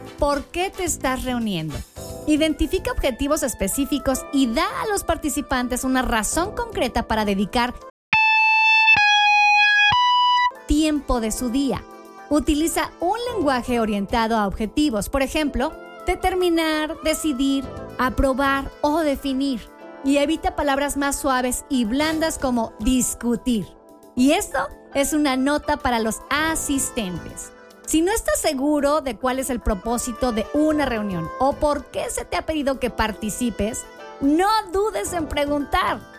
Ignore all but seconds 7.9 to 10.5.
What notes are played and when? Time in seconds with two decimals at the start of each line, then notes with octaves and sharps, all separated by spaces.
8.14 A5
8.97 G#5
9.92 B5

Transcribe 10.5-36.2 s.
tiempo de su día. Utiliza un lenguaje orientado a objetivos, por ejemplo, determinar, decidir, aprobar o definir y evita palabras más suaves y blandas como discutir. Y esto es una nota para los asistentes. Si no estás seguro de cuál es el propósito de una reunión o por qué se te ha pedido que participes, no dudes en preguntar.